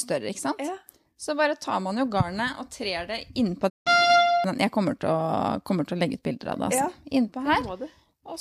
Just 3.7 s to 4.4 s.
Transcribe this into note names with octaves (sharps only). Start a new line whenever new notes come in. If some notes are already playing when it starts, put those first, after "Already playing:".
F5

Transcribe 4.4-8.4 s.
den. Jeg kommer til å, kommer til å legge ut bilder av det, altså. Ja. Innpå her. Du. Og